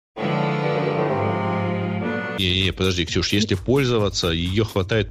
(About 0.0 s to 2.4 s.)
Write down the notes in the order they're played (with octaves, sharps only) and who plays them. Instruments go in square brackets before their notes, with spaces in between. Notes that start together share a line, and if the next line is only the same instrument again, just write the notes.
[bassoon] A2 [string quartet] D3 F3 G#3 B3 D4
[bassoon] G2
F#2
G2
A2
[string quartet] G#2 F3 G#3 [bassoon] C3
[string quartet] A#2 F#3 B3 D4 [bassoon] D3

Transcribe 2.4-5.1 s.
Не-не-не, подожди, Ксюш, если пользоваться, ее хватает